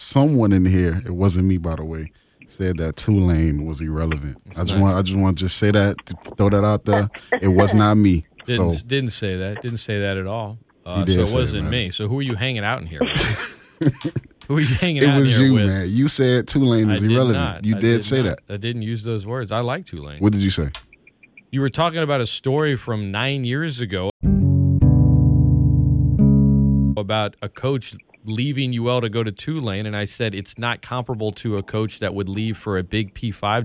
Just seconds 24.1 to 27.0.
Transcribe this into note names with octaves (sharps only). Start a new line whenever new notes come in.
G#1 D2 C3 G3
F#2 C#3
C#2 F#2 B2 D3
C#2 C#3 G#3